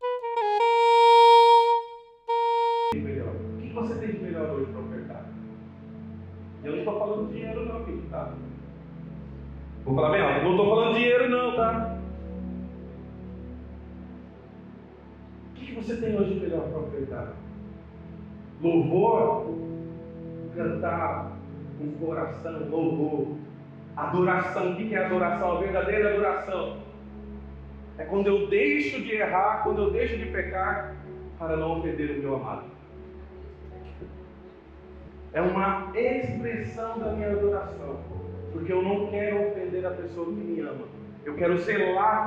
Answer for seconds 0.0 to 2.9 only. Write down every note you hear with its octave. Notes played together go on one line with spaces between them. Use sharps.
B4
A#4
A#4
G#4
A#4
A#4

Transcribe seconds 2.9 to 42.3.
de melhor. O que você tem de melhor hoje para ofertar? Eu não estou falando dinheiro não, filho, tá? Vou falar bem alto, não estou falando dinheiro não, tá? O que você tem hoje melhor para ofertar? Louvor, cantar com coração, louvor, Adoração, o que é adoração? A verdadeira adoração é quando eu deixo de errar, quando eu deixo de pecar, para não ofender o meu amado. É uma expressão da minha adoração, porque eu não quero ofender a pessoa que me ama. Eu quero zelar